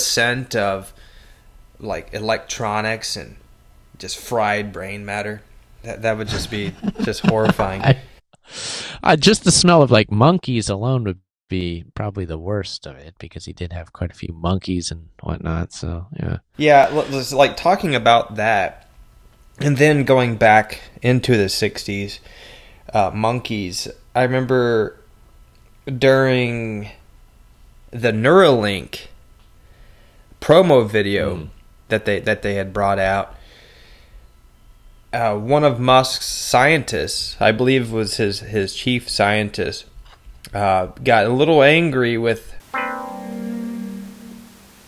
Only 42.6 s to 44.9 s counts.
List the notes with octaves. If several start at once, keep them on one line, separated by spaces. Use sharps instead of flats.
G3 A#3 C4 D4 B4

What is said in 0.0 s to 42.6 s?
scent of like electronics and just fried brain matter. That that would just be just horrifying. I, uh, just the smell of like monkeys alone would be probably the worst of it because he did have quite a few monkeys and whatnot. So yeah, yeah. Like talking about that, and then going back into the '60s, uh, monkeys. I remember during the Neuralink promo video mm. that they that they had brought out uh, one of Musk's scientists, I believe was his his chief scientist, uh, got a little angry with